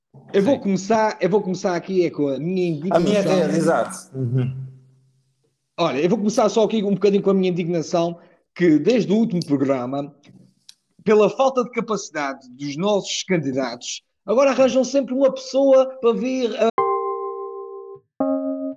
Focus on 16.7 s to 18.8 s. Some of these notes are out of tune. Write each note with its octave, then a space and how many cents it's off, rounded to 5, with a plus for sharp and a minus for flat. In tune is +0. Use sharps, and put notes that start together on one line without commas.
G4 +10 A#4 -30 C6 +0
C#4 -40 D#5 +0